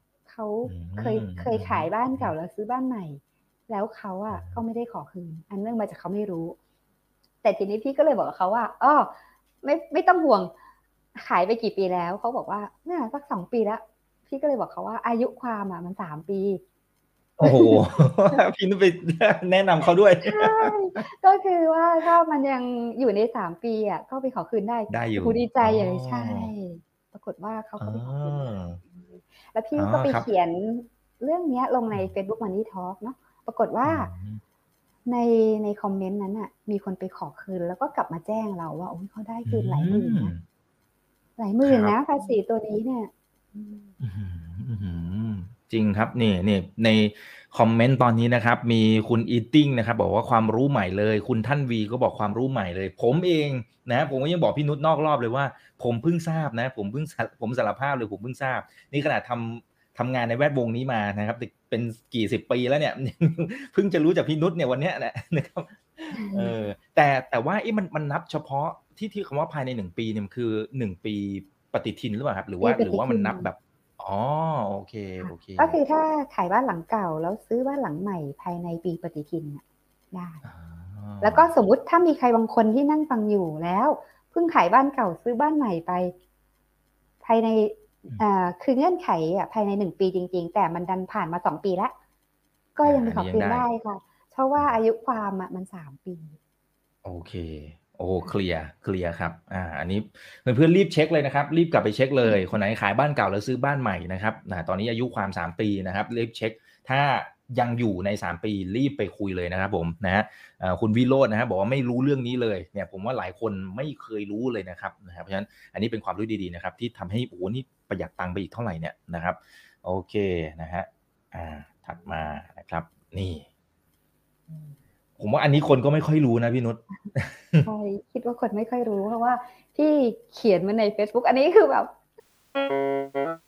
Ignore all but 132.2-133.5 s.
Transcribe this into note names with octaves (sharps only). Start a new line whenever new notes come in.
C#4
C#3
C#3
E3